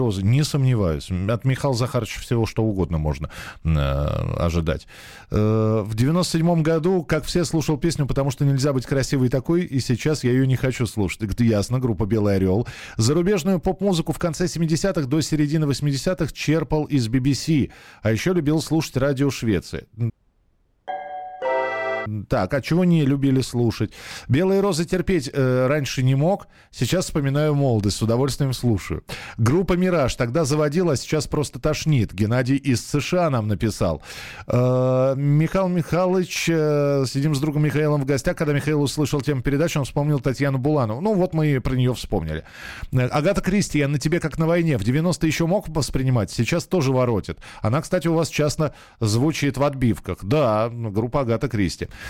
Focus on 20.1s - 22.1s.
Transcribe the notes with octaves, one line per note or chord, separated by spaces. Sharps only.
D5 F#5
A2 G4 C5 E5 A#5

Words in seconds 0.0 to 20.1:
розы», не сомневаюсь. От Михаила Захаровича всего что угодно можно э, ожидать. Э, в 97 году, как все, слушал песню «Потому что нельзя быть красивой такой», и сейчас я ее не хочу слушать. Ясно, группа «Белый орел». Зарубежную поп-музыку в конце 70-х до середины 80-х черпал из BBC, а еще любил слушать радио Швеции.